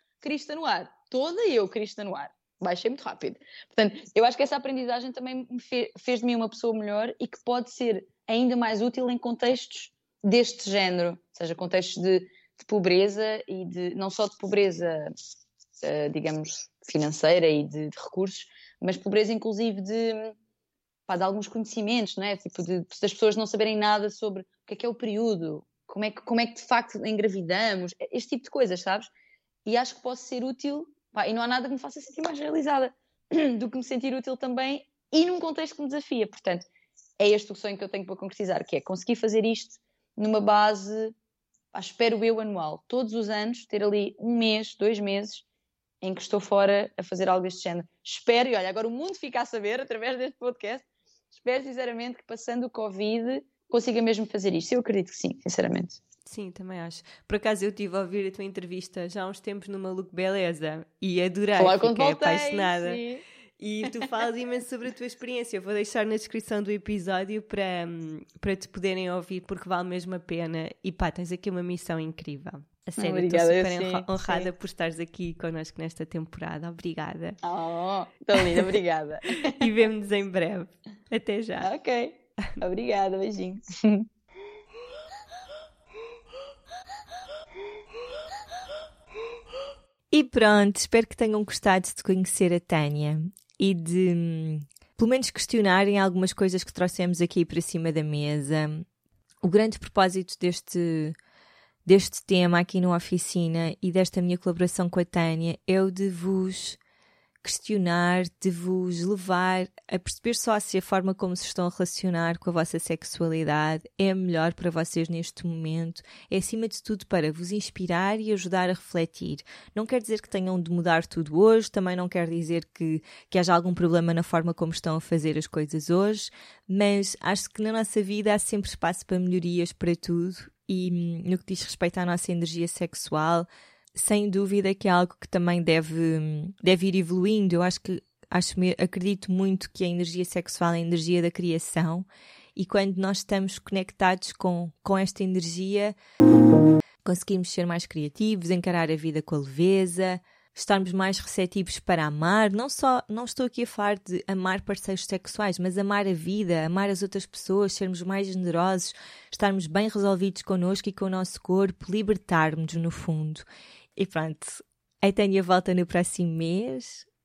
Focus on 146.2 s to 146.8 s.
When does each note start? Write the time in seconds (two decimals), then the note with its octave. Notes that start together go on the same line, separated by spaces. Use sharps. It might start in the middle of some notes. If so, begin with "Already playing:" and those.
Already playing: A#2 C4 D#4
146.32 A#2
146.52 D#3